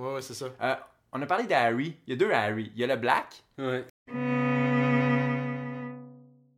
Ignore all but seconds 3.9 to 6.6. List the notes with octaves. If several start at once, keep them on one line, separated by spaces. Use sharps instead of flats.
C#3 B3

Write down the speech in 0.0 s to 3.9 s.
Ouais, ouais, c'est ça. Euh, on a parlé d'Harry. Il y a deux Harry. Il y a le Black, Ouais.